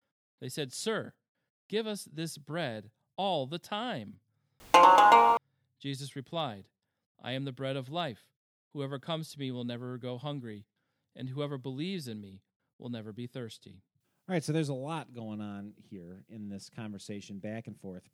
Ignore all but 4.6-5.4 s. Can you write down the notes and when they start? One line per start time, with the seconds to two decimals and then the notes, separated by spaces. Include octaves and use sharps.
4.74 F3
4.83 F#3
4.98 G#3
5.12 A#3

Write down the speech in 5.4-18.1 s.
Jesus replied, I am the bread of life. Whoever comes to me will never go hungry, and whoever believes in me will never be thirsty. All right, so there's a lot going on here in this conversation back and forth